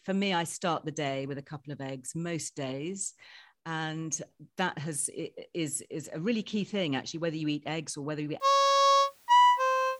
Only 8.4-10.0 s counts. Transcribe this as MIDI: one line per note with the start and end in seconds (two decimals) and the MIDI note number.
8.44 9.03 73
9.30 9.53 83
9.60 9.91 72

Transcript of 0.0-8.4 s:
for me i start the day with a couple of eggs most days and that has is is a really key thing actually whether you eat eggs or whether you eat